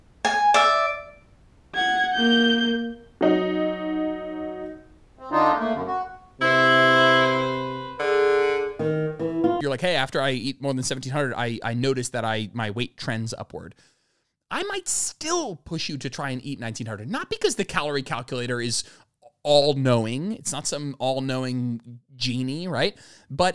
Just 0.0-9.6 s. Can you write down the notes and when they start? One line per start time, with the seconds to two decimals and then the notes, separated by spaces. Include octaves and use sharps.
0.25 G#5
0.54 D5 E5
1.75 F#5 G#6
2.14 A#3 G6
3.21 F#3 D#4
5.19 C4
5.32 D3 D4 D#4 F4
5.57 A3 A#3
5.74 F#2 D3
5.87 F#4
6.41 C3 E4 B4 C5
7.99 D3 G#4
8.79 D#3
9.19 E3
9.44 F4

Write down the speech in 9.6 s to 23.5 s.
you're like, hey, after I eat more than 1700, I, I notice that I my weight trends upward. I might still push you to try and eat 1900, not because the calorie calculator is all knowing. It's not some all knowing genie, right? But